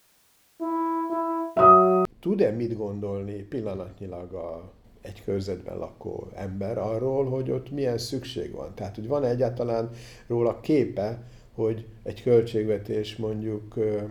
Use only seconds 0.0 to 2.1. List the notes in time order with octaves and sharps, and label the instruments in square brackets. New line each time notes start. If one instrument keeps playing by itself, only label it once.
[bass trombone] E4
E4
[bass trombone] F#3 [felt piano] E5 D#6